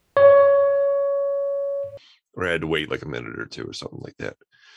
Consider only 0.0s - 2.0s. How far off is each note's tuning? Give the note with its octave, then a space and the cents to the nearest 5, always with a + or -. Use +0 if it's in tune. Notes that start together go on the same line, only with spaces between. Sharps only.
C#5 +15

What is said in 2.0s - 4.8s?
or I had to wait like a minute or two or something like that.